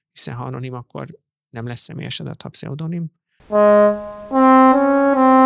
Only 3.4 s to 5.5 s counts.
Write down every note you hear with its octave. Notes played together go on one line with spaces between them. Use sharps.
G#3
C4
C#4
C4